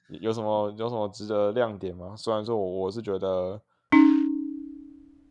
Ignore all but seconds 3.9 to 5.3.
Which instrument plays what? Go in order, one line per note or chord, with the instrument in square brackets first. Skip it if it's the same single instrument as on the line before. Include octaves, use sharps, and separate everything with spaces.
[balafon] C#4 D#4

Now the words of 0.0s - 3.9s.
有什么有什么值得亮点吗？虽然说我我是觉得，